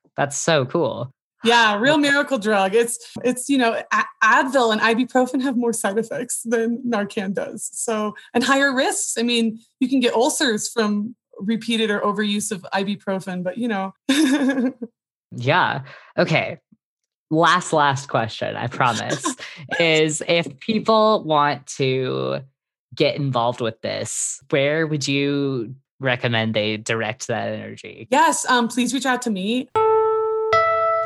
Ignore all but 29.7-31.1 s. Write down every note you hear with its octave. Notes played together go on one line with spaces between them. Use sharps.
A4
E5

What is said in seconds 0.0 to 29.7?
That's so cool. Yeah, real miracle drug. It's it's you know Advil and ibuprofen have more side effects than Narcan does. So and higher risks. I mean, you can get ulcers from repeated or overuse of ibuprofen, but you know. yeah. Okay last last question i promise is if people want to get involved with this where would you recommend they direct that energy. Yes um, please reach out to me.